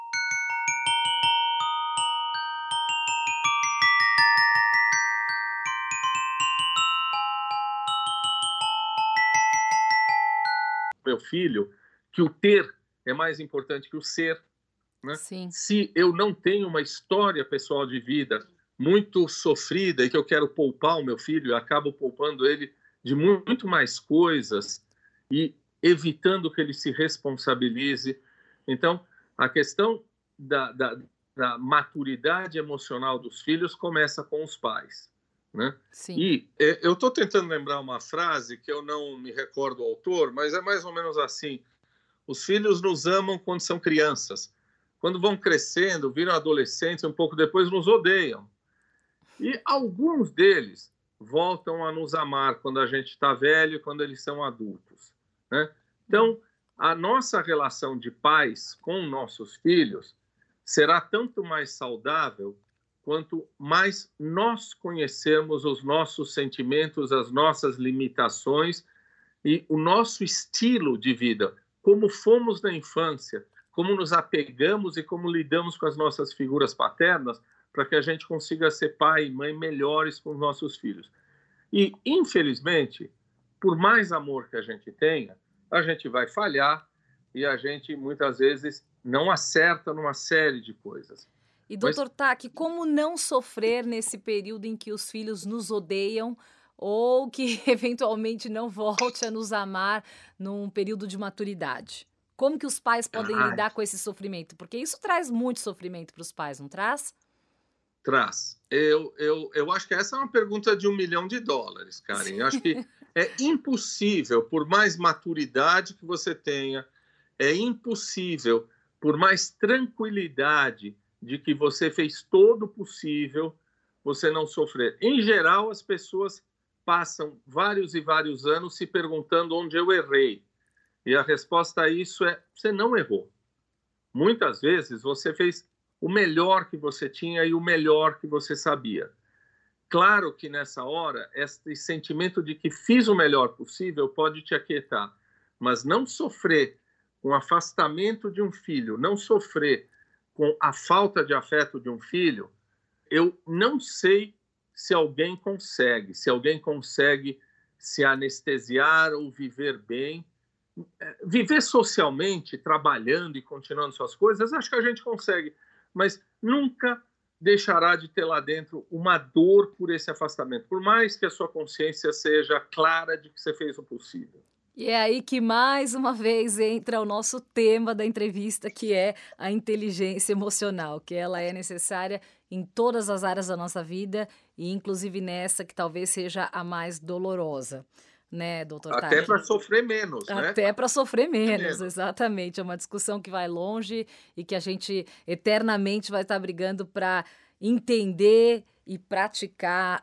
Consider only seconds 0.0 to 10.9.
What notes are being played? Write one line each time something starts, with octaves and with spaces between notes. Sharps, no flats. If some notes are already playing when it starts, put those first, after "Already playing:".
Already playing: A#5
F#6 C#7
C#7
A#5
D7
A#5 G7
F#7
A#5 G7
D#6
A#5 F#7
G6
A#5 G7
F7
A#5 E7
D#7
D6 D7
C7
D6 B6
A#6
A#5 A6
A#6
A#5 A#6
B6
G6 C7
G6
C6 D7
D#7
C6
E7
C6 F7
F#7
E6 F7
G#5
G#5
E6 F#7
G7
E6 F#7
G7
A5 F#7
A5
B6
A5 C7
C7
A5 C7
B6
G#5
F#6